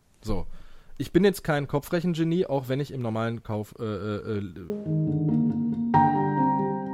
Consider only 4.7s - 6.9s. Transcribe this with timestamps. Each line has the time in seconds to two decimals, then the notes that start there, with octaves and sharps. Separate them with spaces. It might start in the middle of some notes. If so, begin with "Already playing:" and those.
Already playing: G#3
4.86 D#3
5.07 D3
5.28 A#3
5.50 A#3
5.72 A#3
5.94 D3 G5 A#5
6.15 G3
6.37 C4
6.59 G3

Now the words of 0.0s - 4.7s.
So. Ich bin jetzt kein Kopfrechengenie, auch wenn ich im normalen Kauf, äh, äh, äh,